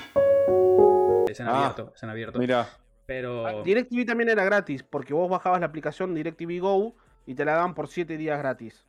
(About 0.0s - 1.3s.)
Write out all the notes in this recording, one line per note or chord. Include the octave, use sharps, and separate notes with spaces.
C#5
F#4
G#4
A#4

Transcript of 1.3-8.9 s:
es en ah, abierto. Es en abierto. Mira. Pero... Ah, DirecTV también era gratis, porque vos bajabas la aplicación DirecTV Go y te la dan por 7 días gratis.